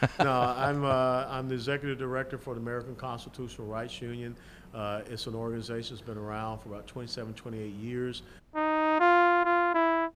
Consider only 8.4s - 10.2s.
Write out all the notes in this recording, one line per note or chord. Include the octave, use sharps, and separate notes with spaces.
D#4
F4
F4
E4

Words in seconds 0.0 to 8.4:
no, I'm uh, I'm the executive director for the American Constitutional Rights Union. Uh, it's an organization that's been around for about 27, 28 years.